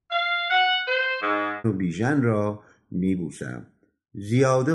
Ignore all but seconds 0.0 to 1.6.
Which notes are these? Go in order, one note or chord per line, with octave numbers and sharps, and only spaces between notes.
F5
F#5
C5
G#2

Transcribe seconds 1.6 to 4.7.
و بیژن را میبوسم. زیاده